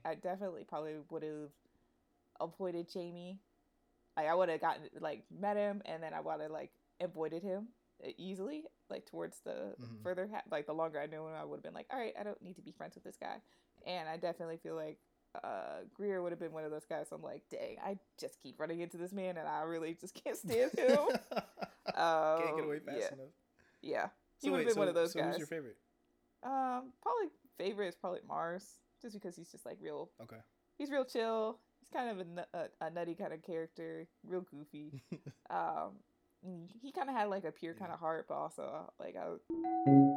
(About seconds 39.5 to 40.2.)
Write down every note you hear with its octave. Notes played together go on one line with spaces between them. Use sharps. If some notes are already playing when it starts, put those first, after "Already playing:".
Already playing: E4
F#5
C#3 F#5